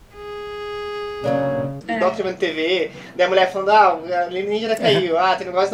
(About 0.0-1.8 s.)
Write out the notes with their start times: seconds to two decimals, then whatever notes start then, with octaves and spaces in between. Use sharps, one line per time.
0.14 G#4
1.24 C#3 F#3 A#3 D4 C#5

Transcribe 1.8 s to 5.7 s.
o é. Doctor na TV, daí a mulher falando, ah, a alienígena caiu, ah, tem negócio de